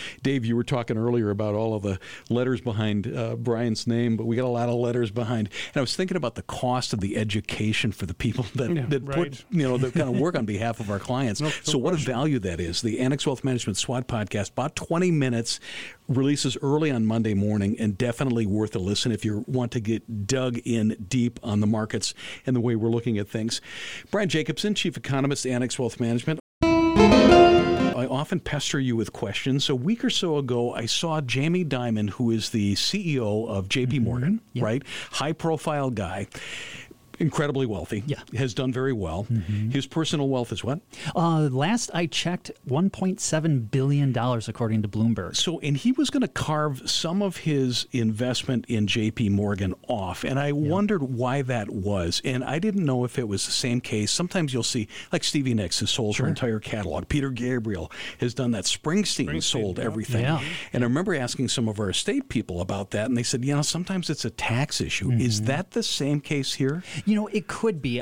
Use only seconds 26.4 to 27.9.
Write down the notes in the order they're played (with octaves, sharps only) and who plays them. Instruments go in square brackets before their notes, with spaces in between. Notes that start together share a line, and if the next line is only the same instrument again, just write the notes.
[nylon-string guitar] E4
G#3 F4 A4
A3 C4 B4 D#5
F4 F5
F3
G3 C4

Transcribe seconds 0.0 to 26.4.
Dave, you were talking earlier about all of the letters behind uh, Brian's name, but we got a lot of letters behind. And I was thinking about the cost of the education for the people that, yeah, that right. put, you know, that kind of work on behalf of our clients. No, no so, question. what a value that is. The Annex Wealth Management SWAT podcast, about 20 minutes releases early on Monday morning and definitely worth a listen if you want to get dug in deep on the markets and the way we're looking at things. Brian Jacobsen, Chief Economist, Annex Wealth Management.